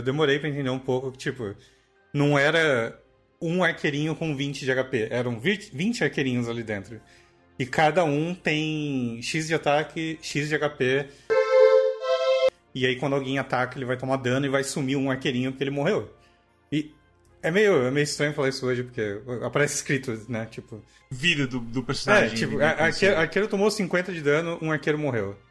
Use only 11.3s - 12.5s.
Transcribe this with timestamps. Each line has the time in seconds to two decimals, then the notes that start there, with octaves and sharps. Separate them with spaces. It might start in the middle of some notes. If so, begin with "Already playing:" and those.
Already playing: A4 C5
11.98 C5 E5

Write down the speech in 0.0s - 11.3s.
demorei pra entender um pouco que, tipo, não era um arqueirinho com 20 de HP, eram 20 20 arqueirinhos ali dentro. E cada um tem X de ataque, X de HP,